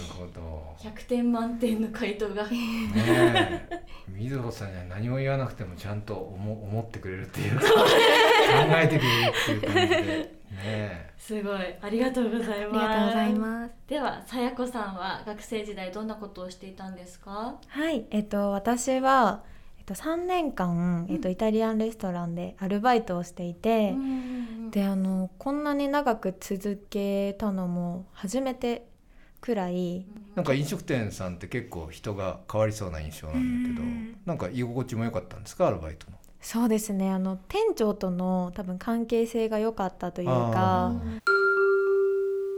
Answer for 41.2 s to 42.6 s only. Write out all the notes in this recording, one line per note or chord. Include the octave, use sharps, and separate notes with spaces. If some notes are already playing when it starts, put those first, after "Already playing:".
G4 F6
G4
G4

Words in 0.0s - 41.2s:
なるほど。100点満点の回答が。ねえ、水穂さんには何も言わなくてもちゃんと思思ってくれるっていうか考えてくれるっていう感じで。ねえ。すごい。ありがとうございあます。りがとうございます。ではさやこさんは学生時代どんなことをしていたんですか？はい、えっと、私は、えっと、3年間、えっと、イタリアンレストランでアルバイトをしていて、であのこんなに長く続けたのも初めてくらい、なんか飲食店さんって結構人が変わりそうな印象なんだけどなんか居心地も良かったんですか？アルバイトのそうですね。あの店長との多分関係性が良かったというあか